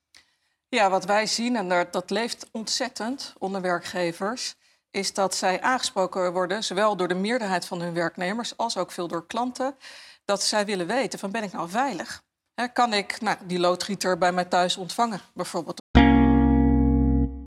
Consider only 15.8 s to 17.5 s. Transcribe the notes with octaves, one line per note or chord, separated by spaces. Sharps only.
C2 A#3 C#4